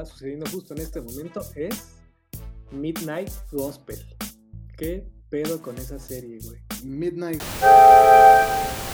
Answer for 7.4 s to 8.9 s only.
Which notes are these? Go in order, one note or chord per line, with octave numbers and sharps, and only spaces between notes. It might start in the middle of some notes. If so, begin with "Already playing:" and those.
G#4 A4 C5 E5 G5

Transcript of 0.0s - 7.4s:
sucediendo justo en este momento es Midnight Gospel. ¿Qué pedo con esa serie, güey? Midnight